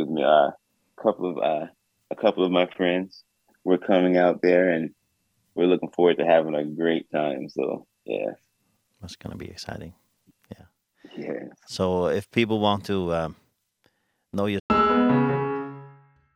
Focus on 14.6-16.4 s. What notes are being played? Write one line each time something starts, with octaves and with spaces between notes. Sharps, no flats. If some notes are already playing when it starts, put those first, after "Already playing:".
G#3 E6
B3
C#3
C#3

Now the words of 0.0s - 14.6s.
with me. Uh, a couple of uh, a couple of my friends we're coming out there and we're looking forward to having a great time. So, yeah. That's going to be exciting. Yeah. Yeah. So if people want to um, know your